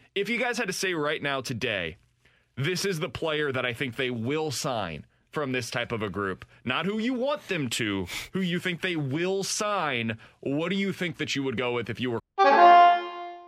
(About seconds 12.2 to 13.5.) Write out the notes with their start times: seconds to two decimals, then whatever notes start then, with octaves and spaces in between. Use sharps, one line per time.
12.39 G4
12.45 C#4
12.51 A3
12.57 F4